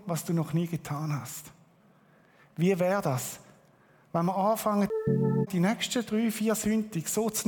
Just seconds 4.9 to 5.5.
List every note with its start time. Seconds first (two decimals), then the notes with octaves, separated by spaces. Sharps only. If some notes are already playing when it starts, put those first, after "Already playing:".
Already playing: A4
5.07 C#3 F#3 A3